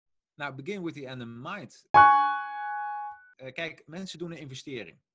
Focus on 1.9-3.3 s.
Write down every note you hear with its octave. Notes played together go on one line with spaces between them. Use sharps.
G#5 C#6 F#6